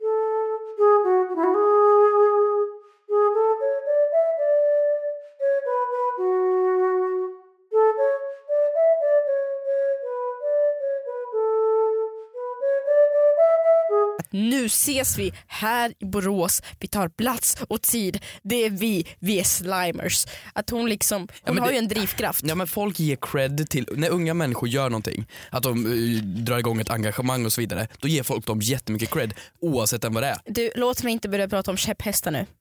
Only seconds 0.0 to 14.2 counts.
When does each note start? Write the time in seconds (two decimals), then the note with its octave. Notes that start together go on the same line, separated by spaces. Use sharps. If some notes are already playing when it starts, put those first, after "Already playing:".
0.01 A4
0.77 G#4
1.03 F#4
1.28 F#4
1.35 E4
1.43 F#4
1.54 G#4
3.09 G#4
3.34 A4
3.60 C#5
3.86 D5
4.12 E5
4.37 D5
5.40 C#5
5.65 B4
5.91 B4
6.17 F#4
7.72 A4
7.97 C#5
8.48 D5
8.74 E5
9.00 D5
9.26 C#5
9.65 C#5
10.02 B4
10.41 D5
10.79 C#5
11.06 B4
11.32 A4
12.34 B4
12.60 C#5
12.86 D5
13.12 D5
13.37 E5
13.63 E5
13.89 G#4